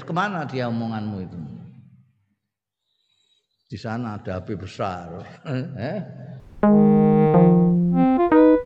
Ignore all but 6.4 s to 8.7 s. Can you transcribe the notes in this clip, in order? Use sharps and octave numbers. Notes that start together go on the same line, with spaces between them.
D#3 G#3
F3
C4
F4
D#4 B4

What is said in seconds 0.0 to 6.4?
ke mana dia omonganmu itu? Di sana ada HP besar. Eh?